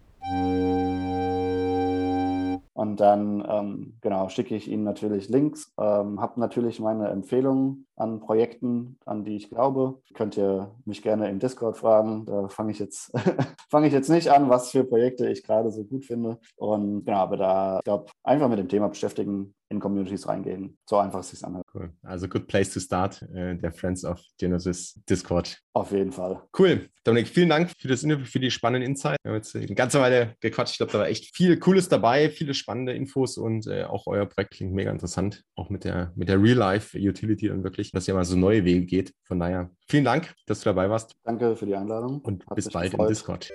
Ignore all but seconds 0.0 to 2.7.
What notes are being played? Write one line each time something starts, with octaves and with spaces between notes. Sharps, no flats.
F#2 G5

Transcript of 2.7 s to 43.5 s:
Und dann, ähm, genau, schicke ich ihnen natürlich Links, ähm, habe natürlich natürlich meine Empfehlungen an Projekten, an die ich glaube. Könnt ihr mich gerne im Discord fragen. Da fange ich jetzt fange ich jetzt nicht an, was für Projekte ich gerade so gut finde. Und genau, aber da, ich glaube, einfach mit dem Thema beschäftigen, in Communities reingehen. So einfach es sich anhört. Cool. Also good place to start, äh, der Friends of Genesis Discord. Auf jeden Fall. Cool. Dominik, vielen Dank für das Interview, für die spannenden Insights. Wir haben jetzt eine ganze Weile gequatscht. Ich glaube, da war echt viel Cooles dabei, viele spannende Infos und äh, auch euer Projekt klingt mega interessant. Auch mit der, mit der Real-Life-Utility und wirklich, dass ihr mal so neue Wege geht. Von daher vielen Dank, dass du dabei warst. Danke für die Einladung. Und Hat bis bald gefreut. im Discord.